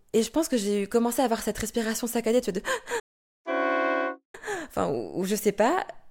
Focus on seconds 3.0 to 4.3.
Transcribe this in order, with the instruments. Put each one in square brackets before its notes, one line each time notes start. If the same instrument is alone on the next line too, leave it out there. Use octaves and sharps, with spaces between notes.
[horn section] C#4 D4 E4 F#4 C5